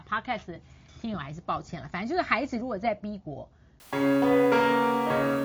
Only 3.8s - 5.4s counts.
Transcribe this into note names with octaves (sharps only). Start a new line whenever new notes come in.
C#3 C#4
B3 B4
A#3 A#4
D#4
C#3 C#4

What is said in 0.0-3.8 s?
Podcast。听友还是抱歉了，反正就是孩子如果在 B 国，